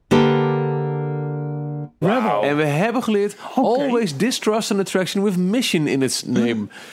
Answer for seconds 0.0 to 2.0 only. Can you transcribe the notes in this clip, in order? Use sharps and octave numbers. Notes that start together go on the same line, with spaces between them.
D3 A#3 G4 A4 B4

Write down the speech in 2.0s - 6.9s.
wauw. En we hebben geleerd, always distrust an attraction with mission in its name.